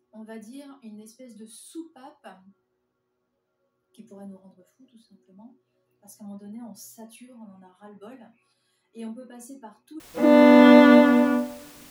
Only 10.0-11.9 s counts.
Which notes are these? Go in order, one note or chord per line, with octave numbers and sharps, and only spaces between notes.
B3 D4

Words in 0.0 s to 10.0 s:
on va dire, une espèce de soupape qui pourrait nous rendre fous, tout simplement. Parce qu'à un moment donné, on sature, on en a ras-le-bol. Et on peut passer par tous